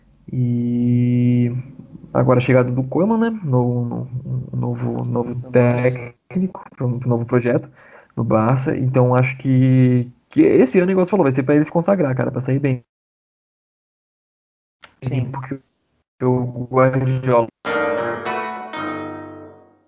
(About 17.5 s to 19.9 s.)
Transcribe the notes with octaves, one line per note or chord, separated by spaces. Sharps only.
A1 G2 A#3 D4 D#4
G1 A#2
A3 F#4 B4
G1 D#4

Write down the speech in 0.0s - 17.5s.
E agora a chegada do Koeman, né? No, no, novo, novo técnico, para um novo projeto no Barça. Então acho que, que esse ano, igual você falou, vai ser para ele se consagrar, cara, para sair bem. Sim. Porque o Guardiola,